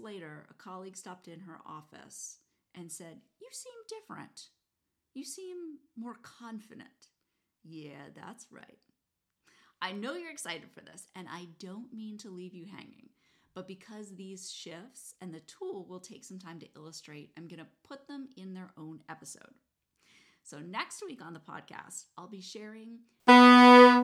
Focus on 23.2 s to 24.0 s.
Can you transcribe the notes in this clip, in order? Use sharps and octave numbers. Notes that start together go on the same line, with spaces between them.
B3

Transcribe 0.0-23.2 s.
later, a colleague stopped in her office and said, You seem different. You seem more confident. Yeah, that's right. I know you're excited for this, and I don't mean to leave you hanging. But because these shifts and the tool will take some time to illustrate, I'm going to put them in their own episode. So, next week on the podcast, I'll be sharing